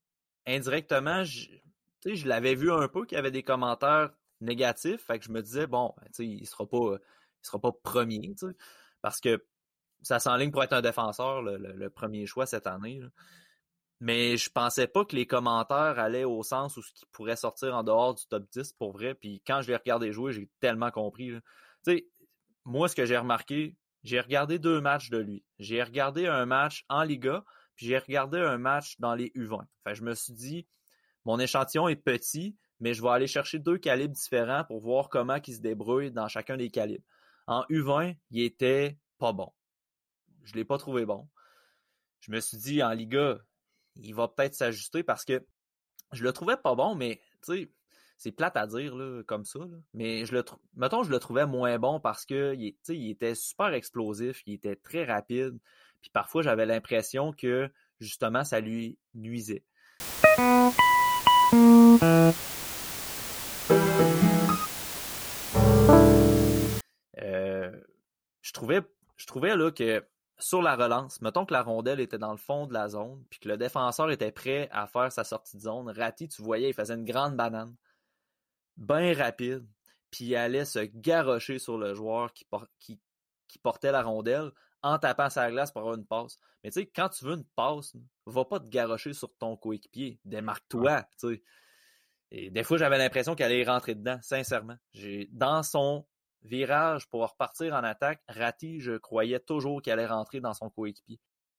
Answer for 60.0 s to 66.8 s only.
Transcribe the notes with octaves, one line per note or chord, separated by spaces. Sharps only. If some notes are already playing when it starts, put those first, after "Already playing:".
D#5
B3
B5
B5
A#3
E3
E3 G3
C5
D3 E3 F#4
F3 G#3 D#4
D#6
C#2 A2 F#3 D5
D4 E4 E6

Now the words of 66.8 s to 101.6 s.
Euh, je trouvais, je trouvais là que sur la relance, mettons que la rondelle était dans le fond de la zone, puis que le défenseur était prêt à faire sa sortie de zone. Ratti, tu voyais, il faisait une grande banane, bien rapide, puis il allait se garrocher sur le joueur qui, qui, qui portait la rondelle en tapant sa glace pour avoir une passe. Mais tu sais, quand tu veux une passe, va pas te garrocher sur ton coéquipier. Démarque-toi, tu sais. Et des fois, j'avais l'impression qu'elle allait rentrer dedans, sincèrement. J'ai, dans son virage pour repartir en attaque, Ratti, je croyais toujours qu'il allait rentrer dans son coéquipier.